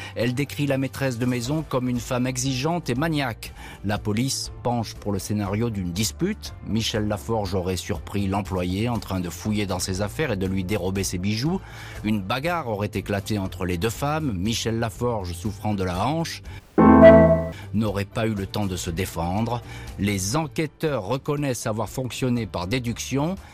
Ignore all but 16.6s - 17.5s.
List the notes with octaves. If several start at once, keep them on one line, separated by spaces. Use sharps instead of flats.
E2 E3 A3 C4 A4
E5